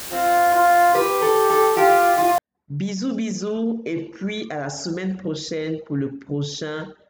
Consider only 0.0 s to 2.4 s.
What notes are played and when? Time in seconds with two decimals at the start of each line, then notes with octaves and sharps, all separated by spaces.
0.12 C4 F4
0.53 F4
0.94 G4 B4
1.22 A4
1.50 A4
1.77 F4 G4
2.18 F4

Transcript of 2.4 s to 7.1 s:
Bisous, bisous, et puis à la semaine prochaine pour le prochain